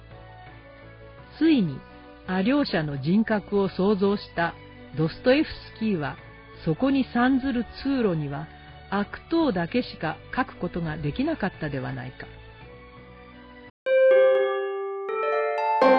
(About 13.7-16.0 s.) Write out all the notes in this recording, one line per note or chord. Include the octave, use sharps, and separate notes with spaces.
C5
G4
G4
A4
D5
F5
A5
C4 F4 C5 G5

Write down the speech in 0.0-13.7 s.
ついに、ア両者の人格を創造したドストエフスキーは、そこに参ずる通路には悪党だけしか書くことができなかったではないか。